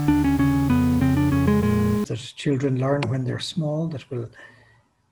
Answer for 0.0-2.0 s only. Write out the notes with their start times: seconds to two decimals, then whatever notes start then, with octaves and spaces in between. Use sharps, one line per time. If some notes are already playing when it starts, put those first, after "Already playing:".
Already playing: D3
0.08 D#2 D4
0.24 C#4
0.39 C#3 C#4
0.70 F2 B3
1.01 C#3 C4
1.17 D4
1.32 F2 C#4
1.47 G#3
1.62 A#2 G#3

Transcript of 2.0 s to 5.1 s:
that children learn when they're small that will